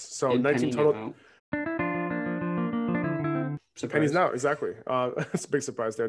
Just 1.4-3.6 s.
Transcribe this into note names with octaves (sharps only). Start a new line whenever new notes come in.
D4
E4
F3 D4 F4
F3
A#3 D4
F3
F3
A#3
A#3
F3
D4
D3 E4
D3 E4
C4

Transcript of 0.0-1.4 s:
So And nineteen total. now